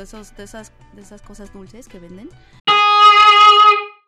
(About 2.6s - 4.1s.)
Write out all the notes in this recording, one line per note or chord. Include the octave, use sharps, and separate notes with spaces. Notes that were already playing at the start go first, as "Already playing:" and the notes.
G#4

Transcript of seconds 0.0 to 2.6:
de esos de esas de esas cosas dulces que venden